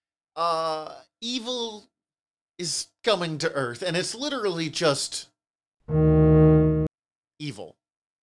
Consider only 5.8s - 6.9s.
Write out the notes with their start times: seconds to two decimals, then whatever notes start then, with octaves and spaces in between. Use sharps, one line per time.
5.91 D2 D#3